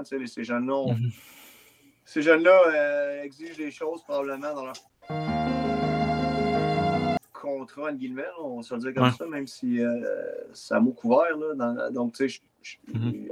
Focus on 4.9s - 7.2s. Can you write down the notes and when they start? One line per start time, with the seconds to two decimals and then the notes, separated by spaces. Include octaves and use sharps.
5.09 D#3 F5
5.27 D#2
5.47 C4
5.64 G#3
5.82 D#3
6.01 D#2
6.19 C4
6.37 G#3
6.55 D#3
6.74 F#2
6.92 B3